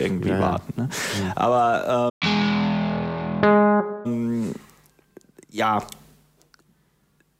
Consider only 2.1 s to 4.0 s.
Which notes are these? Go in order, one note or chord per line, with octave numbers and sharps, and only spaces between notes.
E2 G#3
G#3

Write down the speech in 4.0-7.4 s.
ähm, ja,